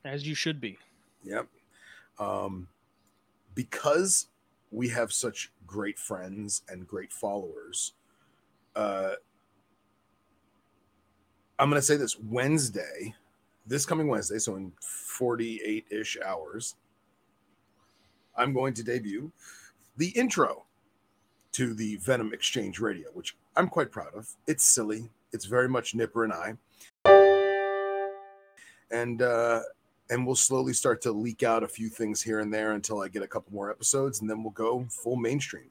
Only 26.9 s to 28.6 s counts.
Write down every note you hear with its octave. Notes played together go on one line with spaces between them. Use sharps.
G4 D5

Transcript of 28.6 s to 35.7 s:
And, uh, and we'll slowly start to leak out a few things here and there until I get a couple more episodes, and then we'll go full mainstream.